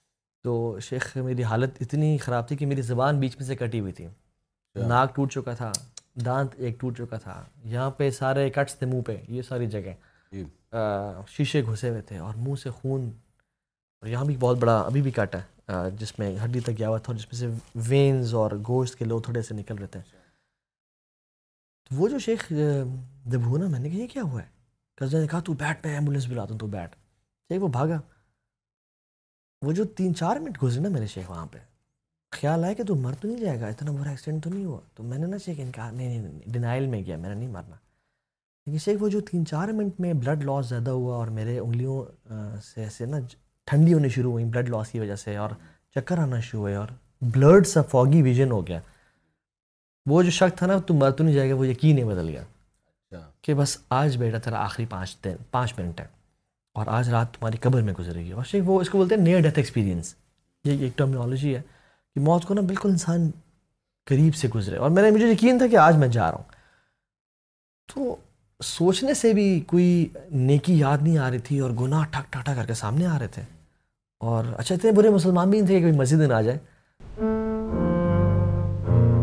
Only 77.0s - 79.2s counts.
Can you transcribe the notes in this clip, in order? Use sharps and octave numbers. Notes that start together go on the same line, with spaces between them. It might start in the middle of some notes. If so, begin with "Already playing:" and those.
A3
D#2 F3
G1
F2 A#2